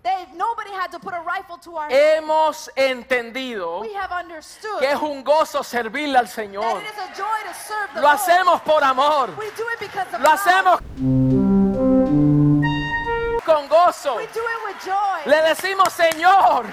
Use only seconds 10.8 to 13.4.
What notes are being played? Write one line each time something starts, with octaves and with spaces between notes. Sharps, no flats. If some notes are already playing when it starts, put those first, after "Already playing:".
C3
G3
C4
D3
A#5
A#4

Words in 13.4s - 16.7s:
con gozo. We do it with joy. Le decimos, Señor,